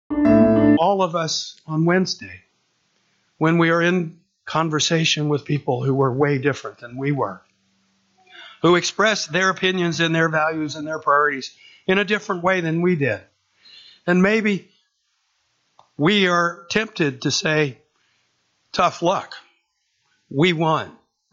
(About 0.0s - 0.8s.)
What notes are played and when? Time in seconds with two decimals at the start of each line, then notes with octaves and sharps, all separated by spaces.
0.10 D4
0.25 A2 E5
0.41 A2
0.56 D4